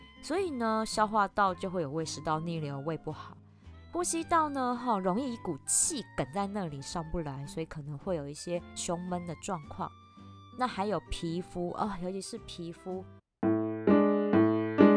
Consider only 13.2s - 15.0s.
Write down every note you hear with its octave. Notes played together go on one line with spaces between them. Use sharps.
A2
G#3 D4
A2
G#3 D4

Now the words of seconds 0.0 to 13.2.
所以呢，消化道就会有胃食道逆流、胃不好；呼吸道呢，哈，容易一股气梗在那里上不来，所以可能会有一些胸闷的状况。那还有皮肤啊，尤其是皮肤。